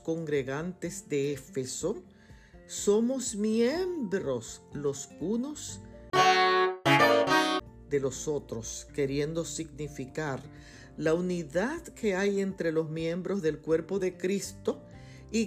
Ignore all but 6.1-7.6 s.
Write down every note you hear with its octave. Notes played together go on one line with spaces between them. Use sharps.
F#3 A3 F#4
C#3 E4
A2 A#3 D5
F#3 D#4